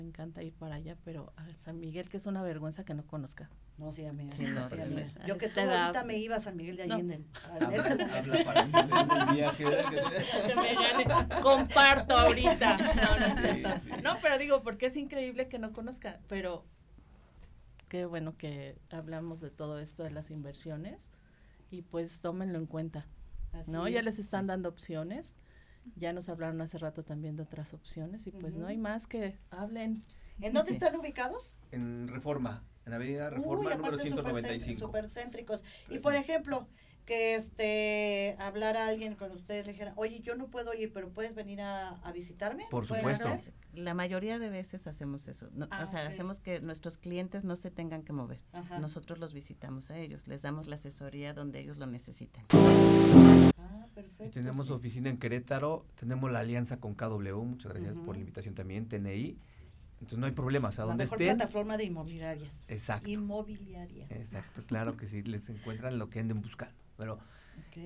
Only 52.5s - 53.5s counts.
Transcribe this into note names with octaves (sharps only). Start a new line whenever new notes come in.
A1 A2 G3
F1 F2 C3